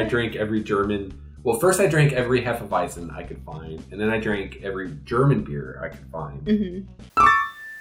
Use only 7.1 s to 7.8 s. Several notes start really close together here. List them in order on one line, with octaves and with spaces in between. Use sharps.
E6 D6 C#6 A6